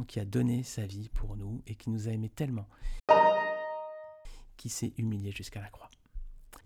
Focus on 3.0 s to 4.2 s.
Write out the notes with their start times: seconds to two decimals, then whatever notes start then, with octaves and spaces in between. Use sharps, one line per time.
3.09 D#5 A#5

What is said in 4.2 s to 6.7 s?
qui s'est humilié jusqu'à la croix.